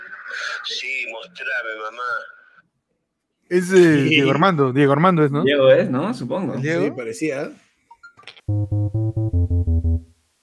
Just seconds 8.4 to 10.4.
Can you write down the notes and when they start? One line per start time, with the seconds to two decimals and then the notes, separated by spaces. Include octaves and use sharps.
8.48 G#2
8.71 G#2
8.94 A2
9.16 A2
9.33 F2
9.50 F2
9.67 E2
9.84 E2